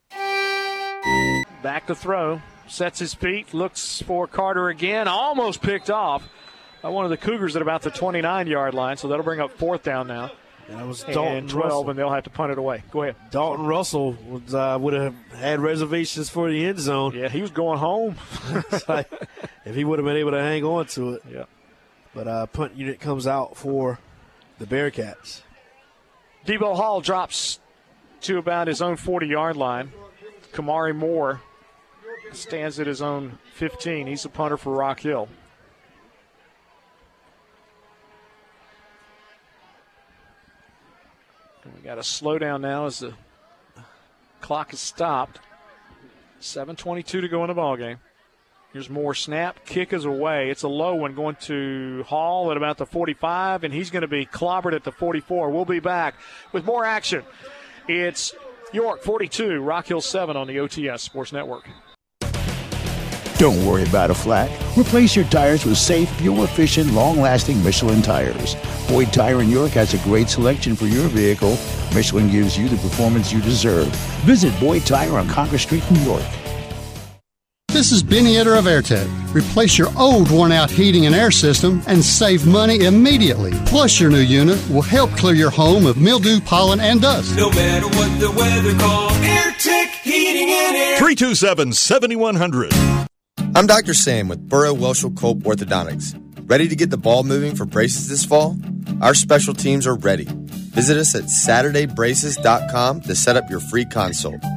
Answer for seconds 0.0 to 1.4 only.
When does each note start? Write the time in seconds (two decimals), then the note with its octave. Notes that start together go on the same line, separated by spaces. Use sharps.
0.17 G4 G5
1.04 C2 A#5 B6